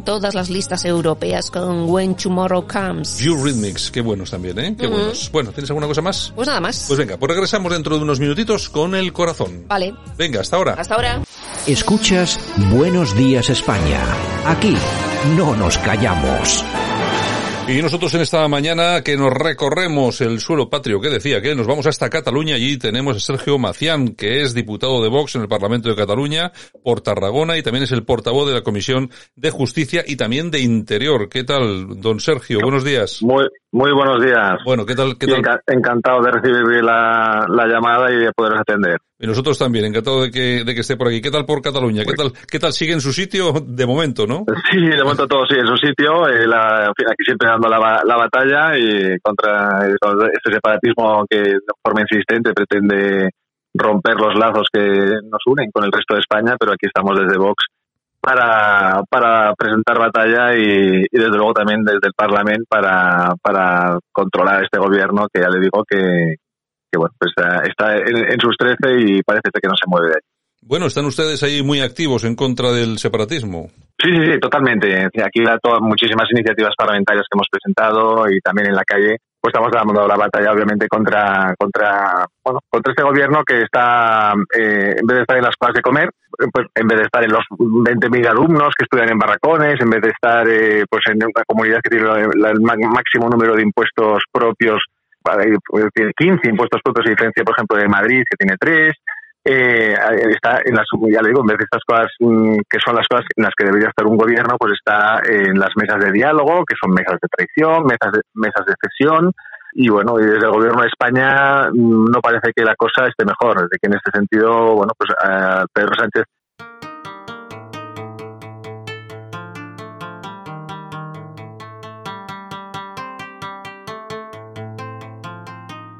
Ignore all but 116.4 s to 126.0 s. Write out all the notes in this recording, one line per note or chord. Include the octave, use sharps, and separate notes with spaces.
A#3
D#4
G3
A#3
A2
D#4
A2
A2
A2
A2
A4
A2
F3
D4
A3
F3
G3
D#3
G3
D#3
A2
A2
A3
A3
G3
G3
G3
G3
C4
G4
G3
G4
A3
A3
A2
A2
C4
A2
F3
C4
D#4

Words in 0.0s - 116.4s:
todas las listas europeas con When Tomorrow Comes. Eurythmics, qué buenos también, ¿eh? Qué buenos. Bueno, ¿tienes alguna cosa más? Pues nada más. Pues venga, pues regresamos dentro de unos minutitos con el corazón. Vale, Venga, hasta ahora. hasta ahora. Escuchas Buenos Días España. Aquí no nos callamos. Y nosotros en esta mañana que nos recorremos el suelo patrio que decía que nos vamos hasta Cataluña, allí tenemos a Sergio Macián, que es diputado de Vox en el Parlamento de Cataluña por Tarragona y también es el portavoz de la Comisión de Justicia y también de Interior. ¿Qué tal, don Sergio? Buenos días. Muy, muy buenos días. Bueno, ¿qué tal? ¿Qué tal? enca- encantado de recibir la, la llamada y de poderos atender. Y nosotros también, encantado de que, de que esté por aquí. ¿Qué tal por Cataluña? ¿Qué tal, qué tal sigue en su sitio de momento, no? Sí, de momento todo sigue en su sitio. eh, la- en fin, aquí siempre dando la, la batalla y contra este separatismo que de forma insistente pretende romper los lazos que nos unen con el resto de España, pero aquí estamos desde Vox para, para presentar batalla y, y desde luego también desde el Parlamento para, para controlar este gobierno que ya le digo que, que bueno, pues está, está en, en sus trece y parece que no se mueve de ahí. Bueno, están ustedes ahí muy activos en contra del separatismo. Sí, sí, sí, totalmente. Aquí hay muchísimas iniciativas parlamentarias que hemos presentado y también en la calle, pues estamos dando la batalla, obviamente, contra, contra, bueno, contra este gobierno que está, eh, en vez de estar en las escuelas de comer, pues en vez de estar en los 20.000 alumnos que estudian en barracones, en vez de estar, eh, pues en una comunidad que tiene el máximo número de impuestos propios, pues, tiene 15 impuestos propios, a diferencia, por ejemplo, de Madrid, que tiene 3, eh, está en las, ya le digo, en vez de estas cosas mm, que son las cosas en las que debería estar un gobierno, pues está en las mesas de diálogo, que son mesas de traición, mesas de, mesas de cesión, y bueno, y desde el gobierno de España mm, no parece que la cosa esté mejor, de que en este sentido, bueno, pues eh, Pedro Sánchez